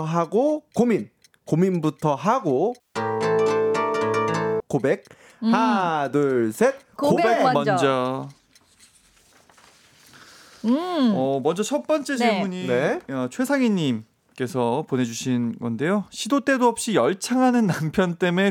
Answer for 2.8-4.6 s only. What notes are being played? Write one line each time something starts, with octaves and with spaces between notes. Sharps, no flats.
A2 G4 A#4
E3 A4 C5
D5
D4 A4 C5
A3 A#4 D5
A#4 D5
A2
A#4 D5
E3
A4 C5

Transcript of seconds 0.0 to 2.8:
하고 고민. 고민부터 하고